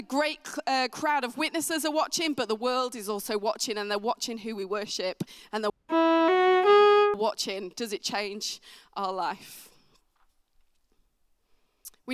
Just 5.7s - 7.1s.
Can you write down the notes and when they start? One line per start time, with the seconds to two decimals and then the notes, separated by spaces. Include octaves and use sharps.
5.91 E4
6.28 F#4
6.66 G#4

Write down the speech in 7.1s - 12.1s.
watching does it change our life? We